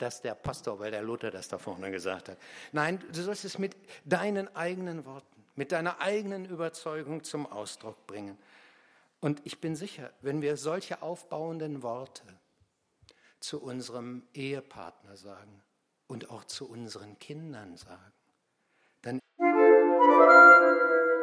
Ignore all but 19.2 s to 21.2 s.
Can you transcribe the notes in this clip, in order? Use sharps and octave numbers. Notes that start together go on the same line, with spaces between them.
D4 F4 F5
F4 A4 C5 A5
D4
F4 C5
D4 B4 B5
D5 D6
F4 C5 E5 E6
D4 F5 F6
F4 C5
E4
B4
E4
B4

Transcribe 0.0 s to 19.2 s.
das der Pastor, weil der Luther das da vorne gesagt hat. Nein, du sollst es mit deinen eigenen Worten, mit deiner eigenen Überzeugung zum Ausdruck bringen. Und ich bin sicher, wenn wir solche aufbauenden Worte zu unserem Ehepartner sagen und auch zu unseren Kindern sagen, dann